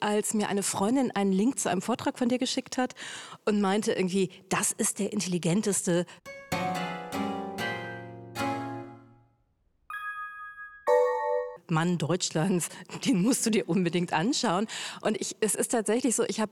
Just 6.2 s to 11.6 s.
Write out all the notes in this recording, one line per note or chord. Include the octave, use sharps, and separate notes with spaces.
C#5
F3 F#3 D4 C#5 D#5
G#4 B4 D5 E5 F5 A5
F#2 G3 G#3 D5
A#2 A#3 G#4 C5 B5 C6
A#2 C#4 E4 F4 G#4 D#5
D#6 G#6
B4 D5 A5 A#5 C#6 A#6